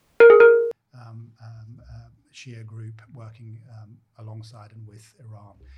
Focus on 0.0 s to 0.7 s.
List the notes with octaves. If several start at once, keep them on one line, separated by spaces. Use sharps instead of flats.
A#4
G#4
A#4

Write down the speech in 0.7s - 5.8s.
um, um, uh, Shia group working um, alongside and with Iran.